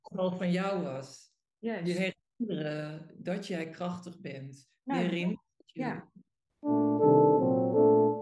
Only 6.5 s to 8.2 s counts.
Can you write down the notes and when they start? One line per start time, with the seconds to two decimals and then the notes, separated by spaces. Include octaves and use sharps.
6.64 A#2 A3 D4
7.00 C3 D#3 G3 D4 A4
7.37 A#2 F#3 C4
7.72 A#2 A3 D4 A4